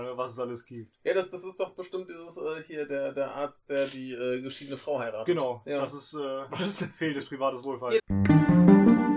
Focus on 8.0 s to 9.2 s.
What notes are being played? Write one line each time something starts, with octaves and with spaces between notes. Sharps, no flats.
G2
D#3 D4
F3
G3 D4
A#3 D4